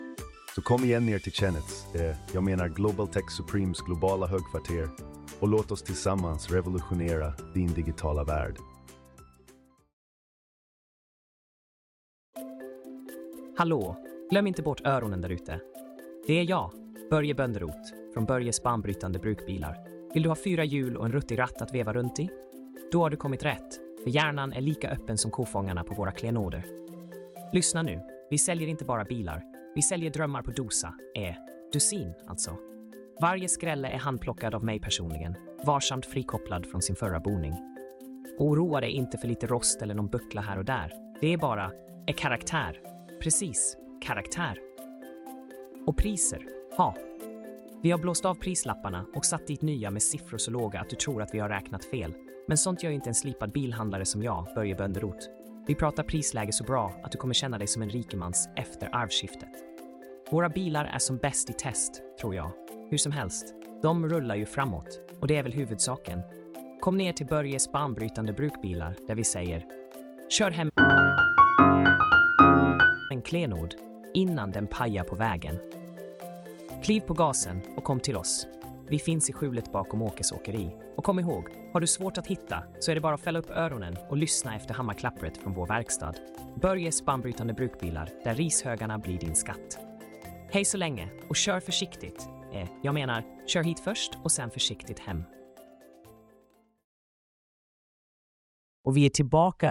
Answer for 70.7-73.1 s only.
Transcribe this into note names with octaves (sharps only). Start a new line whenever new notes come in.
F#2 C#3 F#6
F#6
F6
F6
C#6
F#2 C#3 D#6
F#6
D#6
F6
F2 C#3 D#6
F#6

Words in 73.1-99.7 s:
en klenod innan den pajar på vägen. Kliv på gasen och kom till oss. Vi finns i skjulet bakom Åkes åkeri. Och kom ihåg, har du svårt att hitta så är det bara att fälla upp öronen och lyssna efter hammarklappret från vår verkstad. Börjes banbrytande brukbilar, där rishögarna blir din skatt. Hej så länge och kör försiktigt. Eh, jag menar, kör hit först och sen försiktigt hem. Och vi är tillbaka